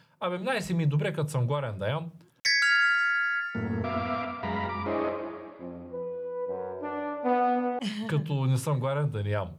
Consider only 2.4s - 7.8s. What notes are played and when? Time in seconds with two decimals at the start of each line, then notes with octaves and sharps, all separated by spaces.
2.45 G#6 A6 B6 C#7
2.62 F6 G#6 F7
3.55 F#2 A2 A#3
3.84 B3 E5 F5 D6
4.43 F#2 G#3 F5 A#5 B5
4.69 D6
4.86 D4 E4 G#4 C5 C#5 D#5
5.59 F2
5.92 B4
6.48 F#2
6.81 D4
7.24 B3